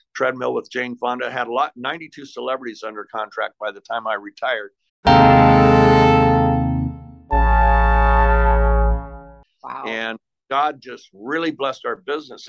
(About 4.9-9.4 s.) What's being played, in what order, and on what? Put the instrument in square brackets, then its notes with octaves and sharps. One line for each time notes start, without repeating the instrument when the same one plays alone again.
[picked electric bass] D#2 C3 [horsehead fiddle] G#3 [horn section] A4 [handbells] F5 G5 A#5
[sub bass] A1 [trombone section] C#3 [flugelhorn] A5